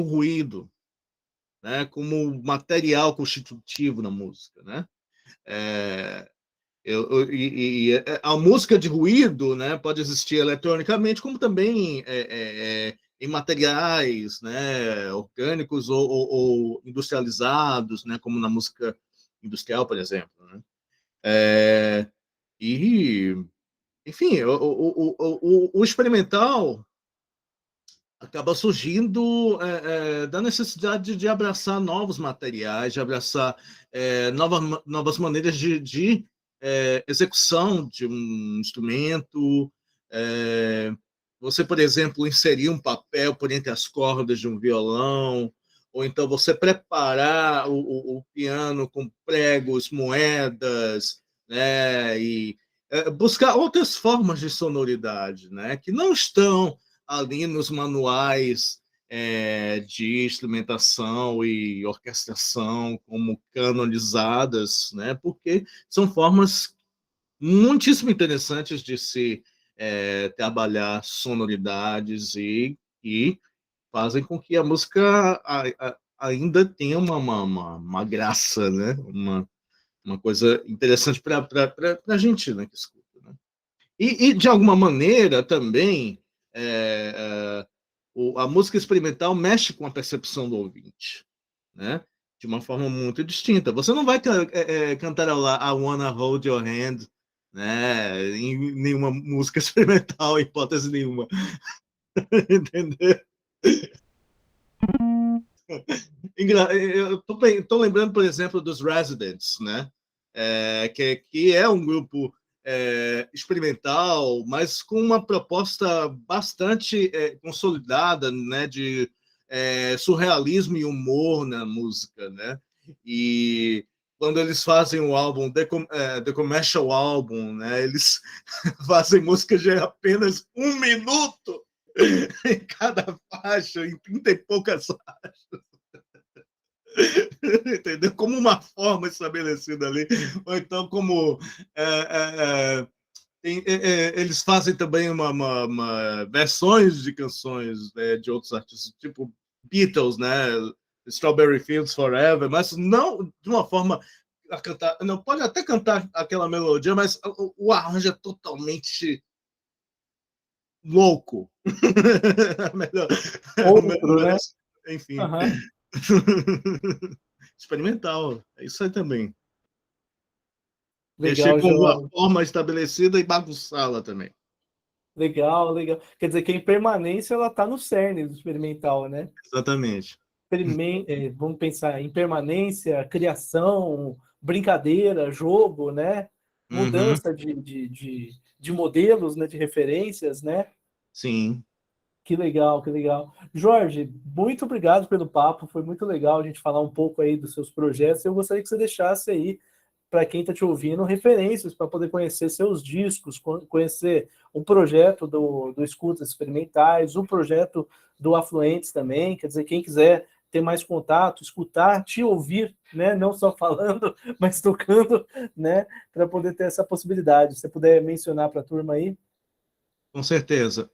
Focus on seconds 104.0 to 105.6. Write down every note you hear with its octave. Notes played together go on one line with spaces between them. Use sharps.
A3
F#3
C#4
A#3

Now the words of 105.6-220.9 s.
Eu lembrando, por exemplo, dos Residents, né? É, que, que é um grupo é, experimental, mas com uma proposta bastante é, consolidada, né? De é, surrealismo e humor na música, né? E quando eles fazem o álbum The, é, The Commercial Album, né? Eles fazem músicas de apenas um minuto em cada faixa, em 30 e poucas faixas. Entendeu? Como uma forma estabelecida ali, ou então como é, é, é é, é, eles fazem também uma, uma, uma versões de canções né, de outros artistas, tipo Beatles, né? Strawberry Fields Forever, mas não de uma forma a cantar, não pode até cantar aquela melodia, mas o, o arranjo é totalmente louco. melhor, Outro, melhor, né? Enfim. Uhum. Experimental, é isso aí também. Legal, Mexer com uma forma estabelecida e bagunçá-la também. Legal, legal. Quer dizer que a impermanência ela está no cerne do experimental, né? Exatamente. é, vamos pensar em permanência, criação, brincadeira, jogo, né? Uhum. Mudança uhum. de, de, de, de, modelos, né? De referências, né? Sim. Que legal, que legal. Jorge, muito obrigado pelo papo. Foi muito legal a gente falar um pouco aí dos seus projetos. Eu gostaria que você deixasse aí para quem está te ouvindo referências para poder conhecer seus discos, conhecer o projeto do, do Escutas Experimentais, o projeto do Afluentes também. Quer dizer, quem quiser ter mais contato, escutar, te ouvir, né? Não só falando, mas tocando, né? Para poder ter essa possibilidade. Se você puder mencionar para a turma aí. Com certeza.